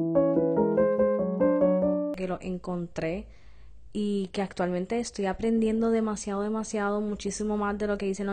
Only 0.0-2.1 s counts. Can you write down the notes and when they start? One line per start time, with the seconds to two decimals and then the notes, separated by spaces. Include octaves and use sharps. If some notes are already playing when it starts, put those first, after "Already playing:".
Already playing: E3
0.15 C#4 C#5
0.36 E3 B4
0.57 G#3 A#4
0.77 G#3 C5
0.98 G#3 C5
1.19 F#3 C#5
1.40 D4 C5
1.61 F#3 C#5
1.82 D4 D5